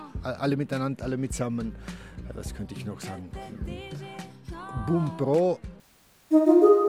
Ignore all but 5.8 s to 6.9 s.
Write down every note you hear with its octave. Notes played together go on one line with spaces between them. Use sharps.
D#4
F4
G#4